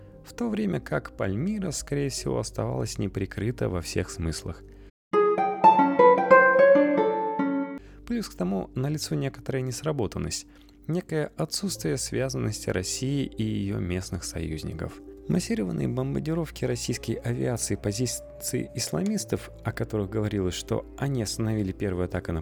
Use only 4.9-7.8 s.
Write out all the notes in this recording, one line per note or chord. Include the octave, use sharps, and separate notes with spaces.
G#4
G5
A5
C#4
B4
G5
C5
C#5
D4
A4
C#4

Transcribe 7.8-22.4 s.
Плюс к тому налицо некоторая несработанность, некое отсутствие связанности России и ее местных союзников. Массированные бомбардировки российской авиации позиций исламистов, о которых говорилось, что они остановили первую атаку на